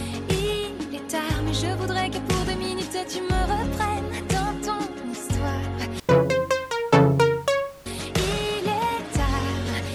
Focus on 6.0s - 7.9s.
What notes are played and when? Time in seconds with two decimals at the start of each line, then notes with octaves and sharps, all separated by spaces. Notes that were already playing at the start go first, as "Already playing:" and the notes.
6.09 F2 C#3 E3 B4
6.30 C5
6.51 C5
6.71 A#4
6.92 F2 C#3 E3 A4
7.20 A#4
7.48 C#5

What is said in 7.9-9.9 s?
Il est tard,